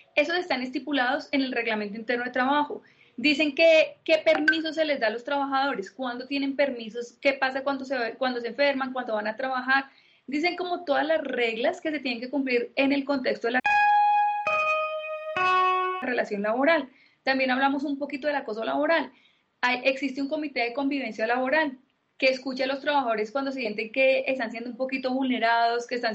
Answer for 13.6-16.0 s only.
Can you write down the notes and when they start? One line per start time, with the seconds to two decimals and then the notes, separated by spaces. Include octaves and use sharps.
13.66 G#5
14.47 D#5
15.37 F#4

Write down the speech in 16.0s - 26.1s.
relación laboral. También hablamos un poquito del acoso laboral. Hay, existe un comité de convivencia laboral que escucha a los trabajadores cuando sienten que están siendo un poquito vulnerados, que están